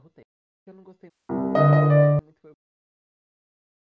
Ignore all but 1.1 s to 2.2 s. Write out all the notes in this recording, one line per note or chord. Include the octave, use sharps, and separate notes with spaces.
C2
D3 D#5
D#5
D3
D5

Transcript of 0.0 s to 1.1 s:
rotei. O que eu não gostei